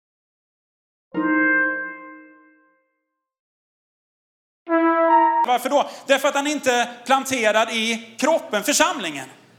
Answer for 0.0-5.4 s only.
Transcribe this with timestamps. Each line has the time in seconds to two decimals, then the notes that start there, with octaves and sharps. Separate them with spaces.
1.14 D#4 A#4 C5
4.69 E4
5.09 A#5